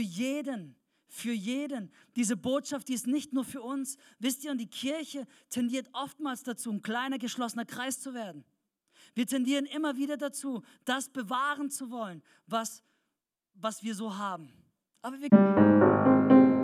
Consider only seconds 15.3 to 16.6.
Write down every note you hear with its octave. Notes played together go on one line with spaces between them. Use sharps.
G3
G#2
G#1
C4
C4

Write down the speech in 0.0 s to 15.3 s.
jeden, für jeden. Diese Botschaft, die ist nicht nur für uns. Wisst ihr, und die Kirche tendiert oftmals dazu, ein kleiner geschlossener Kreis zu werden. Wir tendieren immer wieder dazu, das bewahren zu wollen, was, was wir so haben. Aber wir